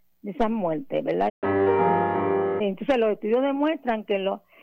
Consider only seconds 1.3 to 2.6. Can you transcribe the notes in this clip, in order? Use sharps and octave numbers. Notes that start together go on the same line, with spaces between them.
G2 G4
A#4
F3 G#3 G#4
G2 G4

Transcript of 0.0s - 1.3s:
de esas muertes, ¿verdad?